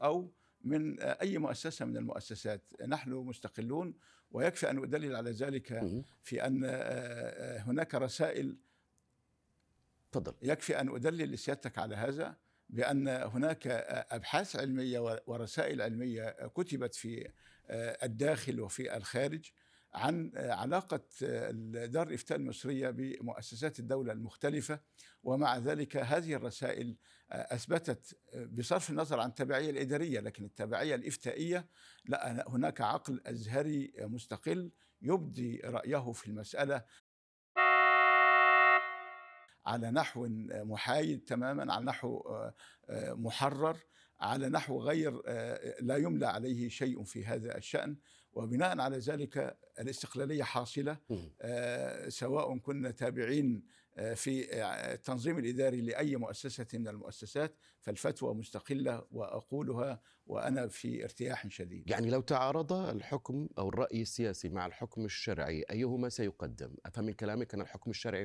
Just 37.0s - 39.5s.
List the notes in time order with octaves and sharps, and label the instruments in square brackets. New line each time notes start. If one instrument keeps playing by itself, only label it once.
[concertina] F#4 D#5 F5 E6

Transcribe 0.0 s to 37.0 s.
أو من آه، أي مؤسسة من المؤسسات. نحن مستقلون ويكفي أن أدلل على ذلك في أن هناك رسائل تفضل. يكفي أن أدلل لسيادتك على هذا بأن هناك أبحاث علمية ورسائل علمية كتبت في الداخل وفي الخارج عن علاقة دار الإفتاء المصرية بمؤسسات الدولة المختلفة ومع ذلك هذه الرسائل أثبتت بصرف النظر عن التبعية الإدارية لكن التبعية الإفتائية لا هناك عقل أزهري مستقل يبدي رأيه في المسألة